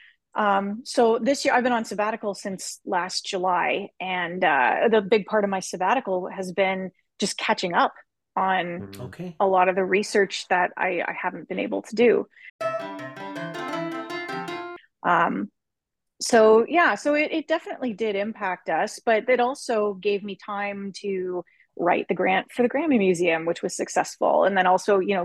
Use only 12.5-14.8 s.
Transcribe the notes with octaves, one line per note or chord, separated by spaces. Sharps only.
C3 E5
G3 D4
C3
G3 D4
E3 C5
A3 C4 F4
D4
E3 E4
A3 C4
A2 F4
F3 C4 G4
A2 F4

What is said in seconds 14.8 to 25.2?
Um, so yeah, so it, it definitely did impact us, but it also gave me time to write the grant for the Grammy Museum, which was successful, and then also you know